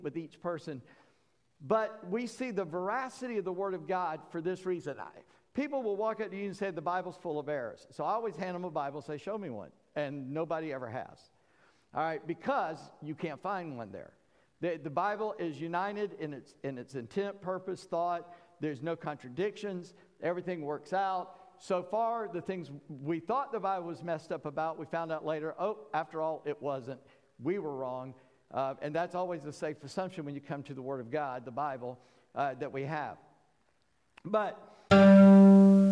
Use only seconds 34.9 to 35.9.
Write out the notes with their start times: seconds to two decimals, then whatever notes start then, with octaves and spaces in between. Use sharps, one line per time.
34.91 G3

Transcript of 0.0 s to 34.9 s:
with each person. But we see the veracity of the Word of God for this reason. I, people will walk up to you and say, The Bible's full of errors. So I always hand them a Bible say, Show me one. And nobody ever has. All right, because you can't find one there. The, the Bible is united in its, in its intent, purpose, thought. There's no contradictions. Everything works out. So far, the things we thought the Bible was messed up about, we found out later, oh, after all, it wasn't. We were wrong. Uh, and that's always a safe assumption when you come to the Word of God, the Bible, uh, that we have. But